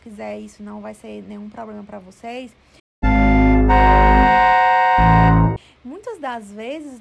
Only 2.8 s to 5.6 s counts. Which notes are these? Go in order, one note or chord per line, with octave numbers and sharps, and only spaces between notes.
G#1 F5 A5
C5 F#5 A#5
A1